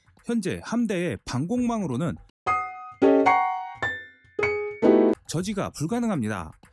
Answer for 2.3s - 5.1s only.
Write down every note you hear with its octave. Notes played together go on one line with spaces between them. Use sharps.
F#5 D#6 C7
C#4 G4 A4 C#5 D#5
F#5 G5 A#5 C#6 C7 C#7
A6
G#4 C#7
A3 B3 D#4 E4 F#4 G4